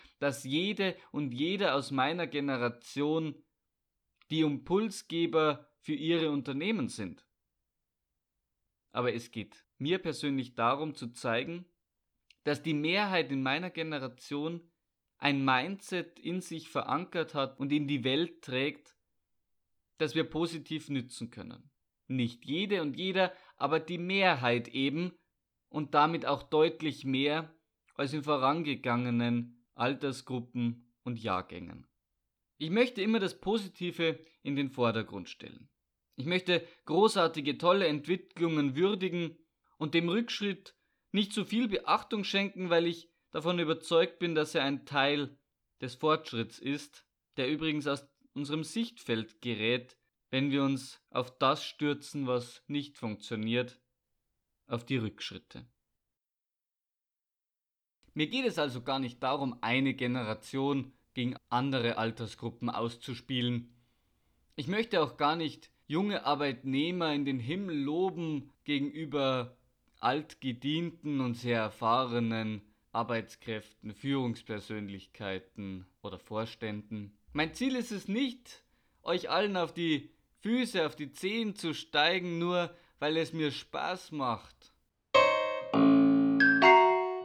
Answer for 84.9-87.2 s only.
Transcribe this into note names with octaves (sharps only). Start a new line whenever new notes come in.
D#4 C5 C#5
A1
G6 G#6
F#4 E5 A#5 C7